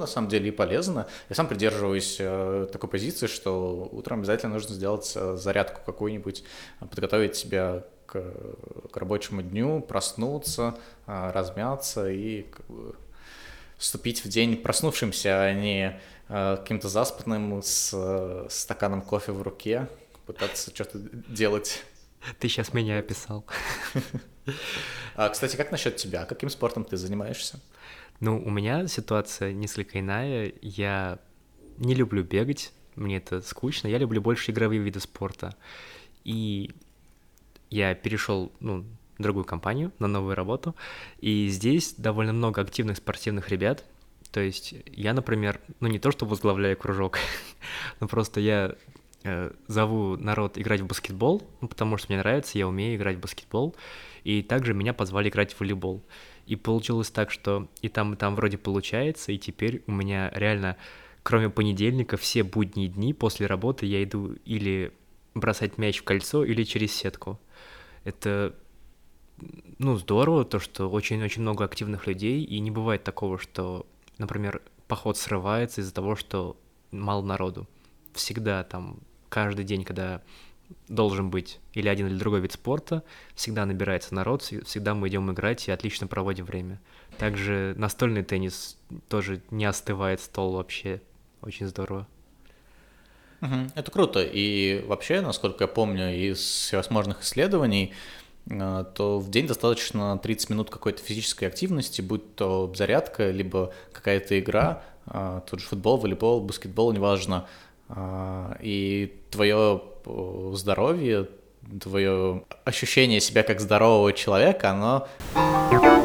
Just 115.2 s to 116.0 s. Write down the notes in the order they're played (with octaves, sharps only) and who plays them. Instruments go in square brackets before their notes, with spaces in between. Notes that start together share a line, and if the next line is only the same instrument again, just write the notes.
[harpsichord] D#3 F3 [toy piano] G#5 A#5 B5
[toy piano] G5 D6
[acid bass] B2 [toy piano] F#4 F5 D#6
[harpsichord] A#2 [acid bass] D4 [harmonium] E4 F#5 [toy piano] F4 A#4 A5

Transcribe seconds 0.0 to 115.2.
на самом деле, и полезно. Я сам придерживаюсь э, такой позиции, что утром обязательно нужно сделать э, зарядку какую-нибудь, подготовить себя к, к рабочему дню, проснуться, размяться и как бы, вступить в день проснувшимся, а не э, каким-то заспанным с э, стаканом кофе в руке, пытаться что-то делать. Ты сейчас меня описал. А, кстати, как насчет тебя? Каким спортом ты занимаешься? Ну, у меня ситуация несколько иная. Я не люблю бегать, мне это скучно. Я люблю больше игровые виды спорта. И я перешел, ну, другую компанию, на новую работу, и здесь довольно много активных спортивных ребят, то есть я, например, ну не то, что возглавляю кружок, но просто я э, зову народ играть в баскетбол, ну, потому что мне нравится, я умею играть в баскетбол, и также меня позвали играть в волейбол. И получилось так, что и там, и там вроде получается, и теперь у меня реально, кроме понедельника, все будние дни после работы я иду или бросать мяч в кольцо, или через сетку. Это ну, здорово, то, что очень-очень много активных людей, и не бывает такого, что, например, поход срывается из-за того, что мало народу. Всегда там, каждый день, когда должен быть или один или другой вид спорта, всегда набирается народ, всегда мы идем играть и отлично проводим время. Также настольный теннис тоже не остывает стол вообще, очень здорово. Это круто. И вообще, насколько я помню из всевозможных исследований, Э, то в день достаточно 30 минут какой-то физической активности, будь то зарядка, либо какая-то игра, а, тот же футбол, волейбол, баскетбол, неважно, и твое здоровье, твое ощущение себя как здорового человека, оно